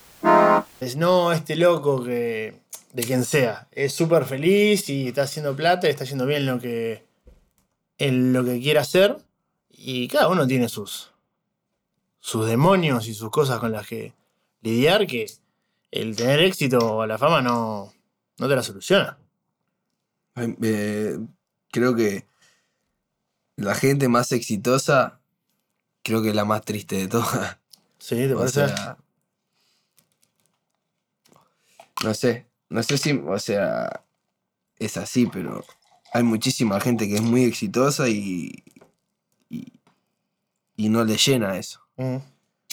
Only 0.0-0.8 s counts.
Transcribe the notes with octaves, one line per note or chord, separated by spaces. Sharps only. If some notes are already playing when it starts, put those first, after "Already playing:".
F3 G#3 A3 C4 D#4 F4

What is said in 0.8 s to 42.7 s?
a decir, no, este loco que. de quien sea, es súper feliz y está haciendo plata y está haciendo bien lo que. en lo que quiere hacer. Y cada uno tiene sus. sus demonios y sus cosas con las que lidiar que el tener éxito o la fama no, no te la soluciona. Eh, creo que la gente más exitosa, creo que es la más triste de todas. ¿Sí? ¿Te O parece? sea, no sé, no sé si, o sea, es así, pero hay muchísima gente que es muy exitosa y, y, y no le llena eso, Mm.